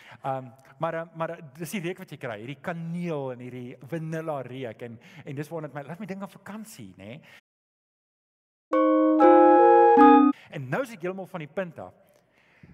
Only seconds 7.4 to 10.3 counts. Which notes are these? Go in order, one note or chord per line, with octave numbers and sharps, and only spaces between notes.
D#4 C5 C#6
F4 C5 G#5 E6
A#4
C4 D4 G#5 D#6